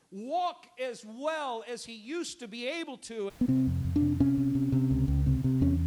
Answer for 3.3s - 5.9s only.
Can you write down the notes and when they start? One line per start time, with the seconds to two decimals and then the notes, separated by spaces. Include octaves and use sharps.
3.41 B3
3.48 C3 C4
3.67 F2
3.85 F2
3.96 D4
4.01 C3
4.20 C3 C#4
4.37 C3
4.55 C3
4.72 C3
4.91 C#2
5.08 C#2
5.26 C3
5.44 C3
5.61 E2 C#4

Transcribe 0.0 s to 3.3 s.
walk as well as he used to be able to.